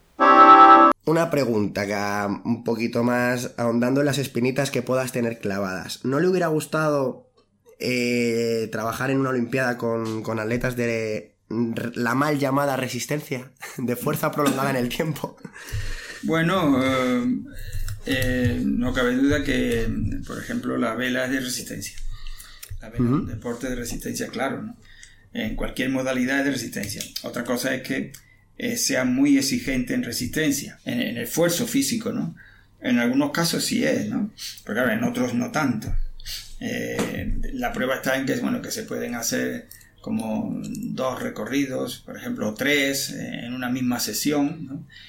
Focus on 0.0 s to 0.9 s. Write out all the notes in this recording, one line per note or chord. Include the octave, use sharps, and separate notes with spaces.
C4 D4 E4 G4 C#5